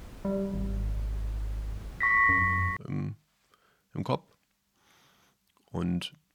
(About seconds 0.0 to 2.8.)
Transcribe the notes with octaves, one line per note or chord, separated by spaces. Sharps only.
G3
G#1
C#6 A#6 B6
F#2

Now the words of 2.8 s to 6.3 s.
im, im Kopf. Und